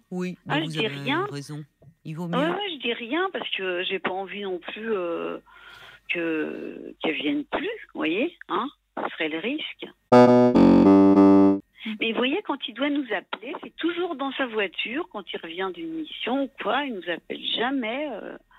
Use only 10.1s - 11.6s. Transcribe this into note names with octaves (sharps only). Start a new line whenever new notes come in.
B2
B2
F#1
G2
G2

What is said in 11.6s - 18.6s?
Mm. Mais vous voyez, quand il doit nous appeler, c'est toujours dans sa voiture, quand il revient d'une mission ou quoi, il nous appelle jamais euh,